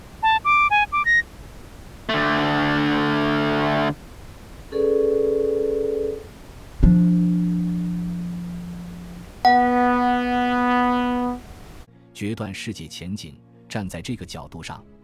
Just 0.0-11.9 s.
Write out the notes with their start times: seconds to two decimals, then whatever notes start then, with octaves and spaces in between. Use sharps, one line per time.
0.23 A5
0.45 D6
0.70 G#5
0.92 D6
1.05 A#6
2.09 D3 A3
4.71 C#4 G#4 A4 B4 D5
6.83 F3 D4
9.45 B3 F#5